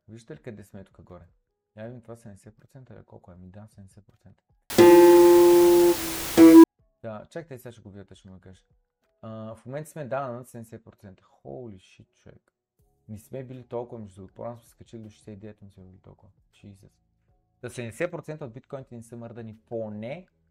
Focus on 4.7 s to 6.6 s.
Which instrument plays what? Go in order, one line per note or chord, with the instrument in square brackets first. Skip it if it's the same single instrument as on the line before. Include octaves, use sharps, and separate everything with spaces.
[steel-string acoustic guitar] F3
E3